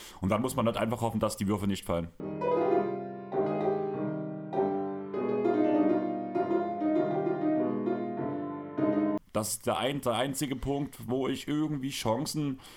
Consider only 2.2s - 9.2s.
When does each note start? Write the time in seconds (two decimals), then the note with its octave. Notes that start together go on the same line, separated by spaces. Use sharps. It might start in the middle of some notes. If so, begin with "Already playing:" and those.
Already playing: F2 D#3 G3 G#4
2.41 B4
2.51 G#4
2.57 F4
2.61 G4
2.71 C3 G3 F4
3.32 G2 D#3 G#3 G4
3.46 G#4
3.61 G4
3.93 C3 D#3 G3
4.53 G2 D3 G3 G4
5.13 B2 G#3 G#4
5.29 G#4
5.45 F4
5.54 D#4
5.64 D4
5.74 B2 G3 D#4
5.89 F4
6.35 G2 F3 G#3 F4
6.50 F4
6.80 D#4
6.95 C3 D#3 G3 F4
7.11 G4
7.26 F4
7.41 D#4
7.56 B2 G#3
7.86 F4
8.17 G2 D3 F3
8.77 G2 D3 G#3 D#4
8.92 D#4